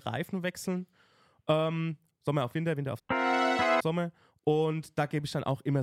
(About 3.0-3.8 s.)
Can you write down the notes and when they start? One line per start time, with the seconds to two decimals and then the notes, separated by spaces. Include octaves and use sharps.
3.10 C4 F4 A#4 E5 F#5
3.59 B3 E4 G#4 C5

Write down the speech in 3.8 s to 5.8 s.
Sommer. Und da gebe ich dann auch immer